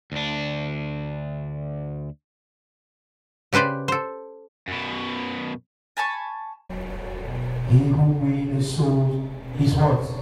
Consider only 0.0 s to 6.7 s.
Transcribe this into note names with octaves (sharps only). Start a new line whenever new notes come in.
D2 D4
C#3 G4 B4 C5 D5
A4 C5
F#2 B2
G#5 A5 B5 C#6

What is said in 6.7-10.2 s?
He who wins the soul is what?